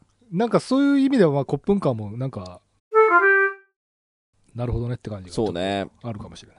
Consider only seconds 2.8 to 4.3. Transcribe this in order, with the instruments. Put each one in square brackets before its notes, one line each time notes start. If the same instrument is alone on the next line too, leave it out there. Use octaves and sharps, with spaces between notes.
[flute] A4
F4
G4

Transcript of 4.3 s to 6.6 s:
なるほどねって感じがそうね。あるかもしれない。